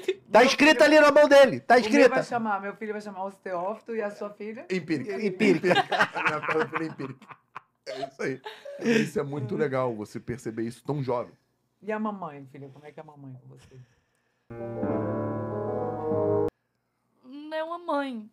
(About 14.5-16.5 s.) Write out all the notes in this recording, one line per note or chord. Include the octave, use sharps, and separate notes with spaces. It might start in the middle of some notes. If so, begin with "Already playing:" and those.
Already playing: A#2
G3
D2
G#2
A2 G3
D2
D3
D2
G#3
B3
D#3
D#3
G#2 G#3
D#3